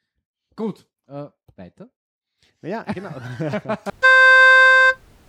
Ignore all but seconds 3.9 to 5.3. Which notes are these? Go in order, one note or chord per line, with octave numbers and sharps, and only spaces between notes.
C5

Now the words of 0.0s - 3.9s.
Gut. Äh, weiter? Naja, genau.